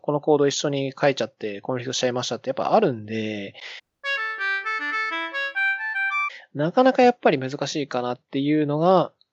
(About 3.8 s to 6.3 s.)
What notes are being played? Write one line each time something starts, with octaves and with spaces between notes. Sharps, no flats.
C#5
A4
G4
A4
D4
A4
E4
C#5
G5
A5
G5
D6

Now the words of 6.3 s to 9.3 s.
なかなかやっぱり難しいかなっていうのが、